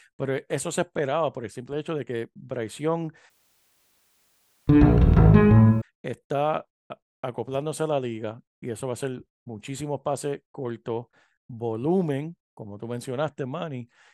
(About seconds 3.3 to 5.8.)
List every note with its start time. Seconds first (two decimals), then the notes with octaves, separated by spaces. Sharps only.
4.69 D3
4.81 A#1
5.01 D#1
5.16 G#1
5.34 G#3
5.51 A2